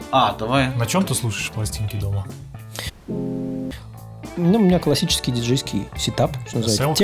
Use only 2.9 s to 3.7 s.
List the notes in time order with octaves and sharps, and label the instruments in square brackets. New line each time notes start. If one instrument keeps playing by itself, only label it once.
[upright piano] C3 F3 G#3 C4